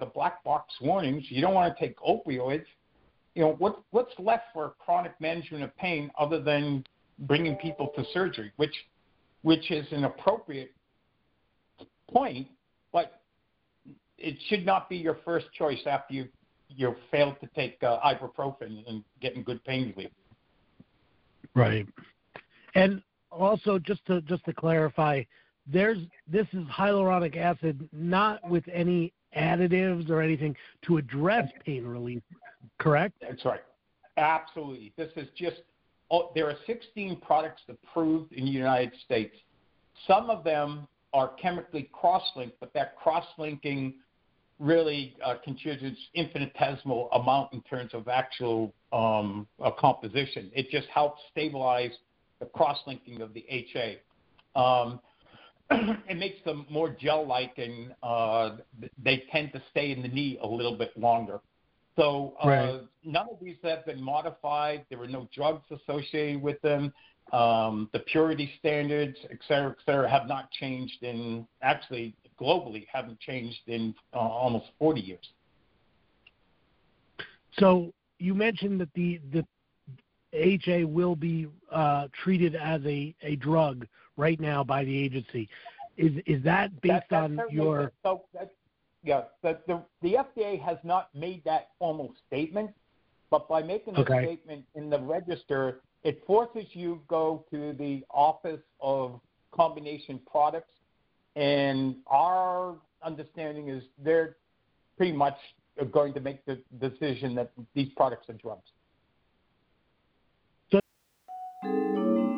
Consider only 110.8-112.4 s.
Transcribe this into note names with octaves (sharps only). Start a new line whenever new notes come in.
F#5
G3 C4 D#4 G#4 A4
A#3 D4 E4 C#5
G3 C4 D4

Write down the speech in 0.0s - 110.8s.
the black box warnings. You don't want to take opioids. You know what? What's left for chronic management of pain other than bringing people to surgery, which which is an appropriate point, but it should not be your first choice after you you failed to take uh, ibuprofen and getting good pain relief. Right. And also just to just to clarify, there's this is hyaluronic acid not with any additives or anything to address pain relief, correct? That's right. Absolutely. This is just oh, there are 16 products approved in the United States. Some of them are chemically cross-linked, but that cross-linking really uh, contributes infinitesimal amount in terms of actual um, uh, composition. It just helps stabilize the cross-linking of the HA. Um, it makes them more gel-like, and uh, they tend to stay in the knee a little bit longer. So uh, right. none of these have been modified. There were no drugs associated with them. Um, the purity standards, et cetera, et cetera, have not changed in actually globally haven't changed in uh, almost 40 years. So you mentioned that the the HA will be uh, treated as a, a drug right now by the agency. Is is that based that, on your? So yeah, the, the the FDA has not made that formal statement, but by making a okay. statement in the register, it forces you go to the Office of Combination Products, and our understanding is they're pretty much going to make the decision that these products are drugs. So